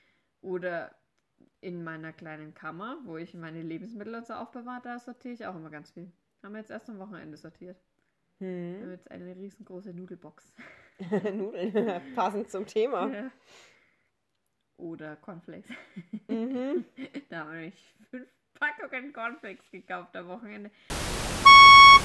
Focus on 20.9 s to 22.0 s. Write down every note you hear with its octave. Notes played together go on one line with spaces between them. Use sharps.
C#6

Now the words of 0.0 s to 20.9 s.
oder in meiner kleinen Kammer, wo ich meine Lebensmittel und so aufbewahre, da sortiere ich auch immer ganz viel. Haben wir jetzt erst am Wochenende sortiert. Hm. haben jetzt eine riesengroße Nudelbox. Nudeln, passend zum Thema. Ja. oder Cornflakes. Mhm. da haben wir nämlich fünf Packungen Cornflakes gekauft am Wochenende,